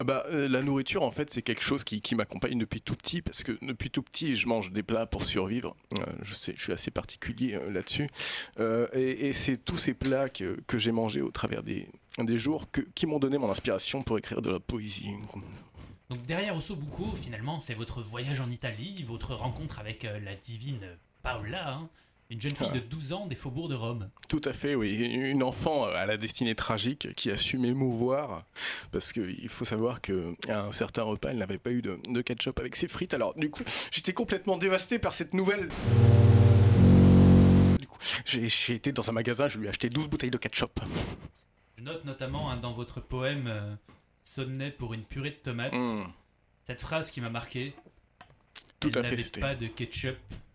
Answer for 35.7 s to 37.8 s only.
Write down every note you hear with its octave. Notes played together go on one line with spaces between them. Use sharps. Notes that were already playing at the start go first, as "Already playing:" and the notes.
G2 A#2
F#1